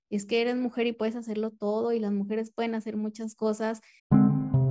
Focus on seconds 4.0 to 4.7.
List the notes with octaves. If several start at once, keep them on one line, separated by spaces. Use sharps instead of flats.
D3 G#3 C4
C3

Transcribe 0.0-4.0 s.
es que eres mujer y puedes hacerlo todo y las mujeres pueden hacer muchas cosas